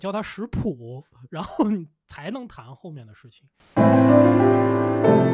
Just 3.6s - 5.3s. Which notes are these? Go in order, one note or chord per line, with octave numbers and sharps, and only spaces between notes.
A2 E3 A3 C4
C4
D4
F4
G4
C3 F3 A3 A4